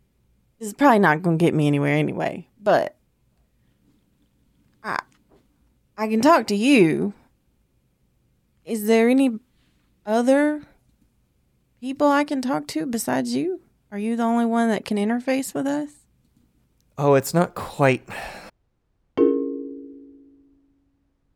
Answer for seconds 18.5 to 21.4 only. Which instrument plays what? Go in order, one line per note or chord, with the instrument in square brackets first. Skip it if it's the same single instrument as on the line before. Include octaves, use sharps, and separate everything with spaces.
[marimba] C#4 D4 E4 F4 G#4 A#4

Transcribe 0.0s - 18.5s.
This is probably not going to get me anywhere anyway, but I I can talk to you. Is there any other people I can talk to besides you? Are you the only one that can interface with us? Oh, it's not quite